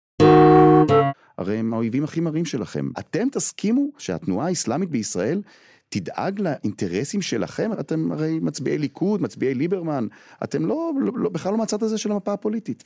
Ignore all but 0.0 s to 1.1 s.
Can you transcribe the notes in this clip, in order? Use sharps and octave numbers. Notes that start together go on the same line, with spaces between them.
D#3 F#4
C#3 A4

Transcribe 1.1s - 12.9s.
הרי הם האויבים הכי מרים שלכם. אתם תסכימו שהתנועה האסלאמית בישראל תדאג לאינטרסים שלכם, אתם הרי מצביעי ליכוד, מצביעי ליברמן, אתם לא, לא, לא בכלל לא מהצד הזה של המפה הפוליטית.